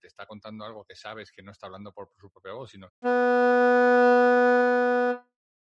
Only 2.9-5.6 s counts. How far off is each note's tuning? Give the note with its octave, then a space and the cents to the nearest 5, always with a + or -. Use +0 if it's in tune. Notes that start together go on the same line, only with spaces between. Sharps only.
B3 -5